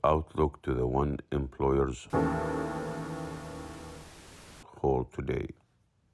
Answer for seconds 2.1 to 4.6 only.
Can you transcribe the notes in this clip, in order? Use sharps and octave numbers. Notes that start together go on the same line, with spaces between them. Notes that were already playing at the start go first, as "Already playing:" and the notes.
A1 D#2 C#4 A4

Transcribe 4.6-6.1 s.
hold today.